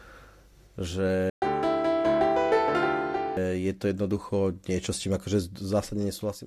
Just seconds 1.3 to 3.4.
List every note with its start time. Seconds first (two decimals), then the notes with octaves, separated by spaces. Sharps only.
1.42 D2 D3 G4
1.63 E4
1.84 E4
2.04 D2 D3 E4
2.21 G4
2.36 B4
2.52 A4
2.68 D2 D3 A4
2.75 F4
2.83 G4
3.14 G4